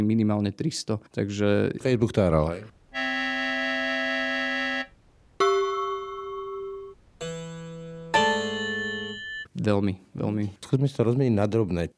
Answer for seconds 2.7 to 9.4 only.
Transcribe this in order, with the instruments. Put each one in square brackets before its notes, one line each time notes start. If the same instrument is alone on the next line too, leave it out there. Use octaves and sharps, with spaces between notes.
[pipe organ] C4 C#5 E5
[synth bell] G4 C#6 E6
[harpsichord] E3
[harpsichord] G#2 G#3 A3 [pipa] D5 A5 [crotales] A6 F#7 G7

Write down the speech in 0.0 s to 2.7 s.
minimálne 300. Takže... Facebook to hej?